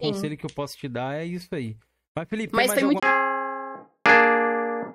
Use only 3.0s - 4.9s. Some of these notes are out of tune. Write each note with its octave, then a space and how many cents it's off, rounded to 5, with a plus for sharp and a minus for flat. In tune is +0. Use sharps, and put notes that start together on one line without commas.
C4 +40 G#4 +0
A#3 +0 D4 +0 G#4 +0